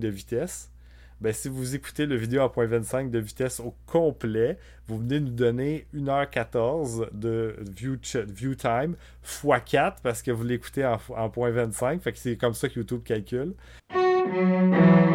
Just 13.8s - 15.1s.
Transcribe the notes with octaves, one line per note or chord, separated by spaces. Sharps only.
F#4
F#3
E3 F#3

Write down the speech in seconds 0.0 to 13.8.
de vitesse. ben, si vous écoutez le vidéo à 0.25 de vitesse au complet, vous venez nous donner 1h14 de view, view time x 4 parce que vous l'écoutez en, en 0.25. Fait que c'est comme ça que YouTube calcule.